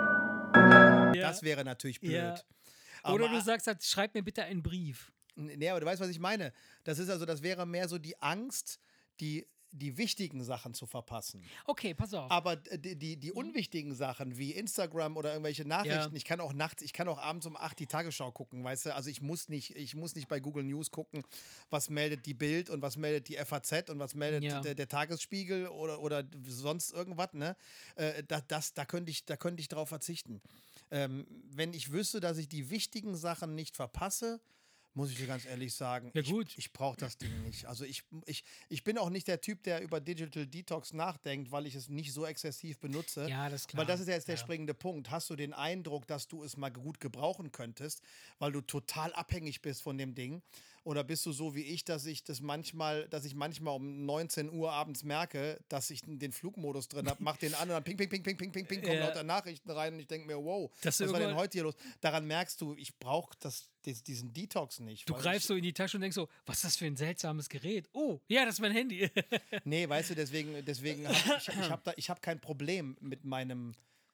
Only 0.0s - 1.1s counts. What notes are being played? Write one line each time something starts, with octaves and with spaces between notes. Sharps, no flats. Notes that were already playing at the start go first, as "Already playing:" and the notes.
Already playing: D6 F#6
B2 F#3 B3 E6 G#6
E6 G#6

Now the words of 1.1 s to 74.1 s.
Ja. Das wäre natürlich blöd. Ja. Aber- Oder du sagst halt, schreib mir bitte einen Brief. Nee, aber du weißt, was ich meine. Das ist also, das wäre mehr so die Angst, die, die wichtigen Sachen zu verpassen. Okay, pass auf. Aber die, die, die unwichtigen Sachen wie Instagram oder irgendwelche Nachrichten, Ja. ich kann auch nachts, ich kann auch abends um 8 die Tagesschau gucken, weißt du? Also ich muss nicht, ich muss nicht bei Google News gucken, was meldet die Bild und was meldet die FAZ und was meldet Ja. der, der Tagesspiegel oder, oder sonst irgendwas, ne? Äh, da, das, da könnte ich, da könnte ich drauf verzichten. Ähm, wenn ich wüsste, dass ich die wichtigen Sachen nicht verpasse, muss ich dir ganz ehrlich sagen, Ja, ich, gut. ich brauche das Ding nicht. Also ich, ich, ich bin auch nicht der Typ, der über Digital Detox nachdenkt, weil ich es nicht so exzessiv benutze. Ja, das ist klar. Weil das ist ja jetzt der Ja. springende Punkt. Hast du den Eindruck, dass du es mal gut gebrauchen könntest, weil du total abhängig bist von dem Ding? Oder bist du so wie ich, dass ich das manchmal, dass ich manchmal um 19 Uhr abends merke, dass ich den Flugmodus drin habe, mach den an und dann ping, ping, ping, ping, ping, ping, ping, kommen Ja. lauter Nachrichten rein und ich denke mir, wow, Das was war denn heute hier los? Daran merkst du, ich brauche das, dies- diesen Detox nicht. du greifst so in die Tasche und denkst so, was ist das für ein seltsames Gerät? Oh, ja, das ist mein Handy. Nee, weißt du, deswegen, deswegen hab ich, ich habe habe kein Problem mit meinem,